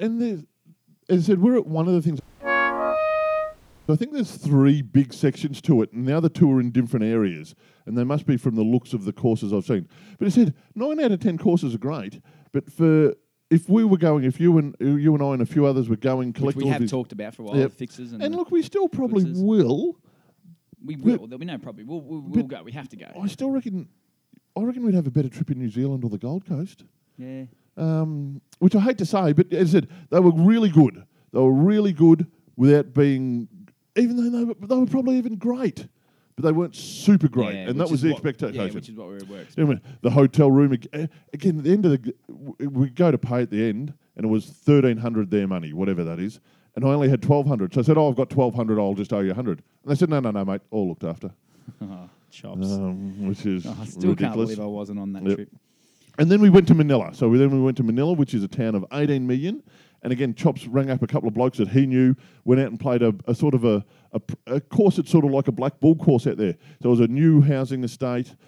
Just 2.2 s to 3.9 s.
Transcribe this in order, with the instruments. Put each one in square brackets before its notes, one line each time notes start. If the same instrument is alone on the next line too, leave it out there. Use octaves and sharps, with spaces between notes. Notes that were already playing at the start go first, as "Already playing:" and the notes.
[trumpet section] A#3 C#4 F4 C#5
D#5